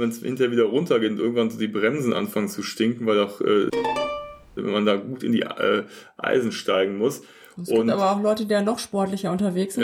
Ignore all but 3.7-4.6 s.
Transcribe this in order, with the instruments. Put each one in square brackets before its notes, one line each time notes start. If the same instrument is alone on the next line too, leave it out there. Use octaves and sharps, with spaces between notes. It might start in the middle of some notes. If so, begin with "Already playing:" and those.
[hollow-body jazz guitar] A#4
A5
D5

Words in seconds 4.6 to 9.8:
man da gut in die äh, Eisen steigen muss. Es und, gibt aber auch Leute, die ja noch sportlicher unterwegs sind.